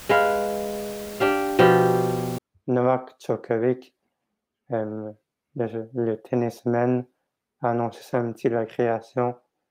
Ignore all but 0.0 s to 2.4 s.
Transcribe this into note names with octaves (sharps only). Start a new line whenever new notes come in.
G#3 B4 F5
D4 G4 F5
B2 F3 G4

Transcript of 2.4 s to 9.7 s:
Novak Djokovic, euh, le, tennisman, a annoncé samedi la création